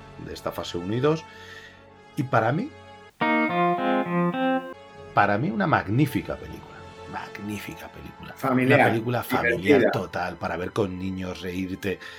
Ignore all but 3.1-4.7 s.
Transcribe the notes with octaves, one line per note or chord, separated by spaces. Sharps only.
A#3 D#4
F3 F4
G#3 C4
F3
C4